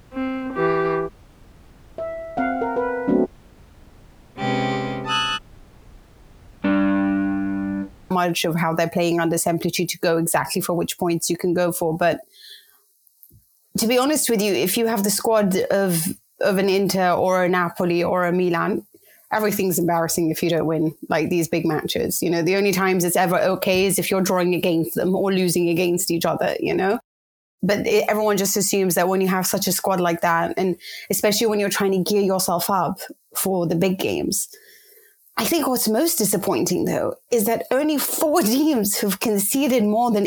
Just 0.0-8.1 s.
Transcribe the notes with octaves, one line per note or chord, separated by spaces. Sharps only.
C4
E3 G4
E5
C4 F5 F#5
A#4
B4
F#3 A3 B3 C4 D4
C3 G#3 C#4 G4 B4
A5 D#6 E6 F#6 G#6
G2 D4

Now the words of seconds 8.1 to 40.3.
much of how they're playing under Semplici to go exactly for which points you can go for. But to be honest with you, if you have the squad of, of an Inter or a Napoli or a Milan, everything's embarrassing if you don't win like these big matches. You know, the only times it's ever okay is if you're drawing against them or losing against each other, you know? But it, everyone just assumes that when you have such a squad like that, and especially when you're trying to gear yourself up for the big games, I think what's most disappointing though is that only four teams have conceded more than